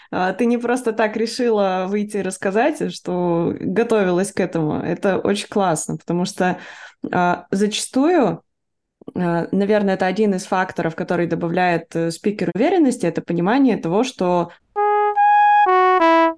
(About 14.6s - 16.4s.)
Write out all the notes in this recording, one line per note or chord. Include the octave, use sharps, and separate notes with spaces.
G#4
G#5
F#4
E4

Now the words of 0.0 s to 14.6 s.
а, ты не просто так решила выйти и рассказать, что готовилась к этому. Это очень классно, потому что а, зачастую, а, наверное, это один из факторов, который добавляет э, спикеру уверенности, это понимание того, что